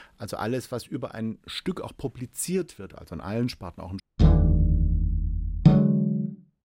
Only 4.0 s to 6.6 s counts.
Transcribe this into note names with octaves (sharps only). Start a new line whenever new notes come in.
F1 D#2 D3 E3
D3 E3 F#3 G#3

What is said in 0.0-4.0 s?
also alles, was über ein Stück auch publiziert wird, also in allen Sparten, auch im